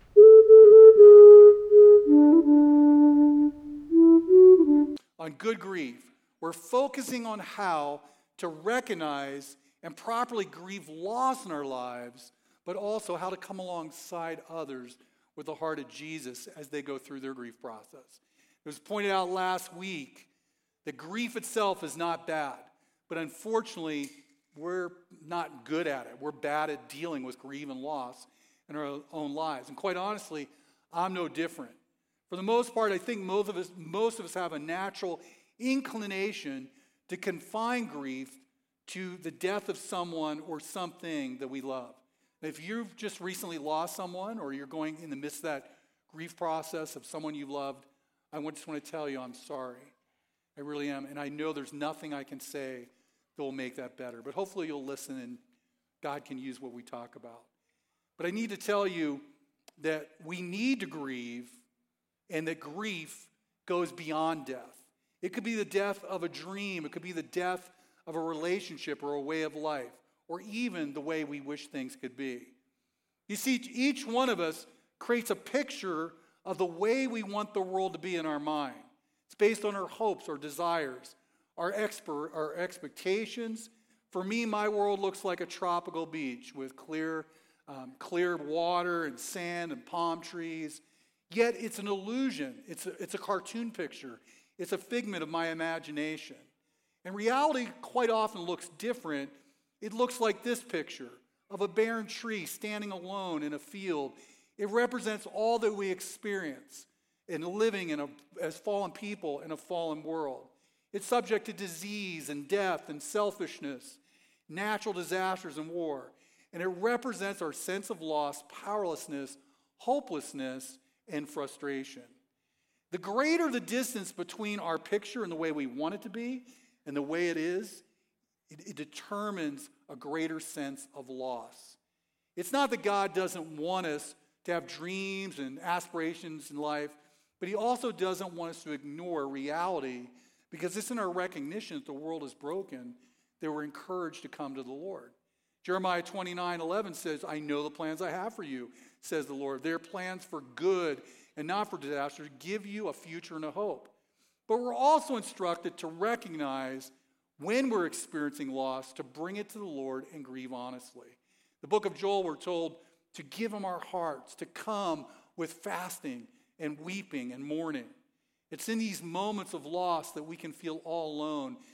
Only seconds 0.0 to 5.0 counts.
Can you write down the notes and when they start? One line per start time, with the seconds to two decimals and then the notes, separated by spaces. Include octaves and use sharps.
0.16 G#4
0.23 A4
0.48 A4
0.65 G#4
0.72 A4
0.97 G#4
1.70 G#4
2.07 D4
2.33 E4
2.44 D4
3.91 E4
4.28 F#4
4.58 E4
4.66 D4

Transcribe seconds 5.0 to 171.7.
on good grief. We're focusing on how to recognize and properly grieve loss in our lives, but also how to come alongside others with the heart of Jesus as they go through their grief process. It was pointed out last week that grief itself is not bad, but unfortunately, we're not good at it. We're bad at dealing with grief and loss in our own lives. And quite honestly, I'm no different. For the most part, I think most of us, most of us have a natural inclination to confine grief to the death of someone or something that we love. If you've just recently lost someone or you're going in the midst of that grief process of someone you loved, I just want to tell you I'm sorry. I really am. And I know there's nothing I can say that will make that better. But hopefully you'll listen and God can use what we talk about. But I need to tell you that we need to grieve and that grief goes beyond death. It could be the death of a dream, it could be the death of a relationship or a way of life, or even the way we wish things could be. You see, each one of us creates a picture of the way we want the world to be in our mind. It's based on our hopes, our desires, our, exper- our expectations. For me, my world looks like a tropical beach with clear, um, clear water and sand and palm trees. Yet it's an illusion, it's a, it's a cartoon picture, it's a figment of my imagination. And reality quite often looks different. It looks like this picture of a barren tree standing alone in a field. It represents all that we experience in living in a, as fallen people in a fallen world. It's subject to disease and death and selfishness, natural disasters and war. And it represents our sense of loss, powerlessness, hopelessness, and frustration. The greater the distance between our picture and the way we want it to be and the way it is, it, it determines a greater sense of loss. It's not that God doesn't want us to have dreams and aspirations in life, but He also doesn't want us to ignore reality because it's in our recognition that the world is broken that we're encouraged to come to the Lord. Jeremiah 29 11 says, I know the plans I have for you, says the Lord. They're plans for good and not for disaster, to give you a future and a hope. But we're also instructed to recognize when we're experiencing loss, to bring it to the Lord and grieve honestly. The book of Joel, we're told to give him our hearts, to come with fasting and weeping and mourning. It's in these moments of loss that we can feel all alone,